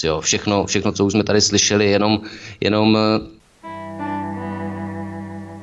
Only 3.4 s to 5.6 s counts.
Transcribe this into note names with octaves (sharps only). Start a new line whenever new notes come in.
G2 E3 G3 E4
D4
B3